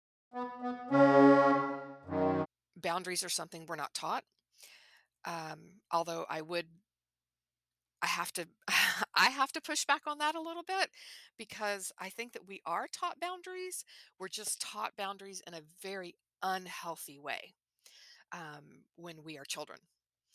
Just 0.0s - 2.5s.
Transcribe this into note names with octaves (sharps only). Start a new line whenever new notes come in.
B3
B3
C#3 C#4
F#2 D#3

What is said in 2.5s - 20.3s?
boundaries are something we're not taught. Um, although I would, I have to, I have to push back on that a little bit because I think that we are taught boundaries. We're just taught boundaries in a very unhealthy way um, when we are children.